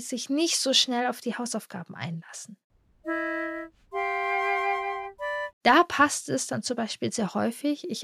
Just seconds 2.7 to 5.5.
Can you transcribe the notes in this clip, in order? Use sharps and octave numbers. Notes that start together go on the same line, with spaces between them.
E4 D#5
G4 F5 G5 C6
D5 B5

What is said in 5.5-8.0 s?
Da passt es dann zum Beispiel sehr häufig. Ich